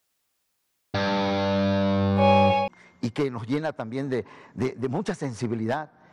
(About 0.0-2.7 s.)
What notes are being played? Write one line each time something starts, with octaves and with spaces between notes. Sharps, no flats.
G2
C#5 G#5